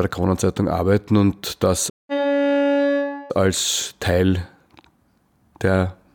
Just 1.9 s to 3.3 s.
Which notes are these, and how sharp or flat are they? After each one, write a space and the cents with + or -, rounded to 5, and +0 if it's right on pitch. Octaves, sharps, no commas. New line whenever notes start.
C#4 +35